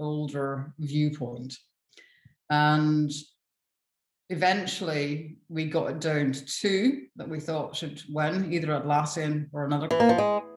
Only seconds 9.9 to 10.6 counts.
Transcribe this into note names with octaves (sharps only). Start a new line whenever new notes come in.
E3
A#3
F3
G#3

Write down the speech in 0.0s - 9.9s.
older viewpoint. And eventually we got it down to two that we thought should win, either Atlassian or another